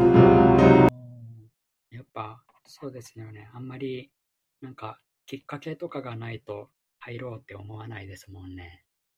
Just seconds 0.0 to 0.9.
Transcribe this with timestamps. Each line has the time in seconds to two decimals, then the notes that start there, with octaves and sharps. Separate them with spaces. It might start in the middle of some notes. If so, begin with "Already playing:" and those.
Already playing: C#2 C3 F#3 F4
0.14 C#2 C3 F#3 F4
0.58 C#2 C3 F#3 D#4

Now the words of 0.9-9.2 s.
やっぱ、そうですよね。あんまり、なんか、きっかけとかがないと入ろうって思わないですもんね。